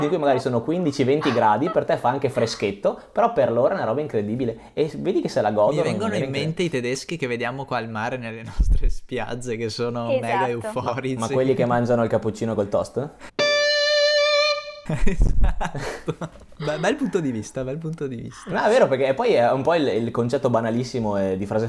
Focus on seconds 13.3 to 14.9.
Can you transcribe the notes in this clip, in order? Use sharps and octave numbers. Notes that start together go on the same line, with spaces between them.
D5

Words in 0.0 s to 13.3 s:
in cui magari sono 15-20 gradi, per te fa anche freschetto, però per loro è una roba incredibile. E vedi che se la godono. Mi vengono in mente i tedeschi che vediamo qua al mare nelle nostre spiagge, che sono esatto. mega euforici. Ma, quelli che mangiano il cappuccino col toast?